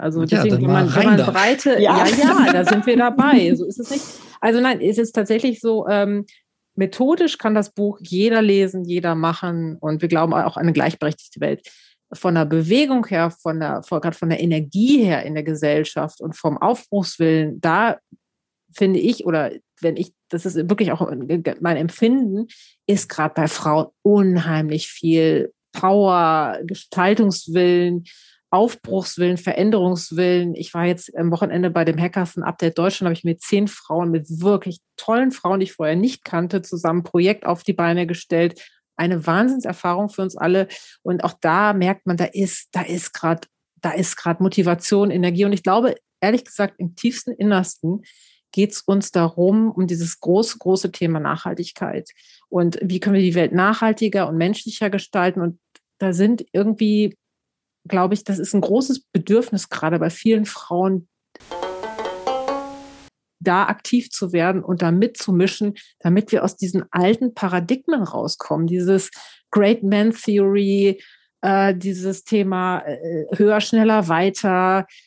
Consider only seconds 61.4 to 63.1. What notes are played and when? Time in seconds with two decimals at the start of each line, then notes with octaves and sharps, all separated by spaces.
61.51 F3
61.62 F#3
61.83 A3
61.99 A3
62.05 F#3
62.27 C4
62.48 C#4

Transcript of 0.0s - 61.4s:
Also deswegen, ja, wenn, man, wenn man breite, ja. ja, ja, da sind wir dabei. So ist es nicht. Also nein, es ist tatsächlich so, ähm, methodisch kann das Buch jeder lesen, jeder machen und wir glauben auch an eine gleichberechtigte Welt von der Bewegung her, von der, gerade von der Energie her in der Gesellschaft und vom Aufbruchswillen, da finde ich, oder wenn ich, das ist wirklich auch mein Empfinden, ist gerade bei Frauen unheimlich viel Power, Gestaltungswillen, Aufbruchswillen, Veränderungswillen. Ich war jetzt am Wochenende bei dem Hackathon Update Deutschland, habe ich mit zehn Frauen, mit wirklich tollen Frauen, die ich vorher nicht kannte, zusammen ein Projekt auf die Beine gestellt, eine Wahnsinnserfahrung für uns alle. Und auch da merkt man, da ist, da ist gerade, da ist gerade Motivation, Energie. Und ich glaube, ehrlich gesagt, im tiefsten Innersten geht es uns darum, um dieses große, große Thema Nachhaltigkeit. Und wie können wir die Welt nachhaltiger und menschlicher gestalten? Und da sind irgendwie, glaube ich, das ist ein großes Bedürfnis gerade bei vielen Frauen,